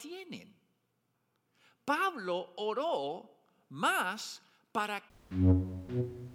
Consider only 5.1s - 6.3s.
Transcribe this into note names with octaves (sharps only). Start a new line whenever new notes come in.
F#2
B2